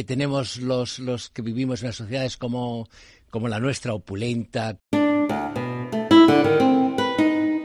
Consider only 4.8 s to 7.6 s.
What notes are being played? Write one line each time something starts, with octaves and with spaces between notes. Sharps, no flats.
D4
D2
B2
A3
E4
D3
D#3
C4
B4
D#4